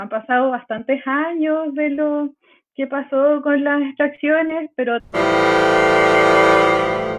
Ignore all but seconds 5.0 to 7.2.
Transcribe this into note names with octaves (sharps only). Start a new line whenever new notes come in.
A2 E3 F3 G3 A3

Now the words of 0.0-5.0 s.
han pasado bastantes años de lo que pasó con las extracciones, pero